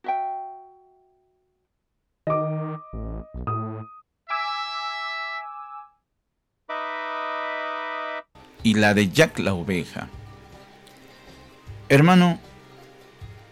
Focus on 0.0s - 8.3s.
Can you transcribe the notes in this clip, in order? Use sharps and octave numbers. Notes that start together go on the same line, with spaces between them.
F#4 E5 G5
D#3 D#5 D6
A1
B1
A2 D#6
E5 G#5 D6 E6
D#4 B4 D#5 E5 B5 D6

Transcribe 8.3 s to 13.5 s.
y la de Jack la oveja, hermano,